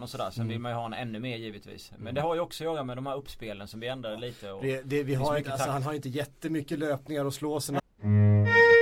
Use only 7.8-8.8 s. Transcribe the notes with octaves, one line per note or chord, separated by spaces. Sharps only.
G#2
A#4